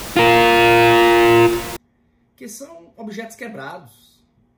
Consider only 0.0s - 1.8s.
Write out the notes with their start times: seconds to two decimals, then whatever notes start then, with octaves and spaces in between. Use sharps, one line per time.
0.17 F4 A#4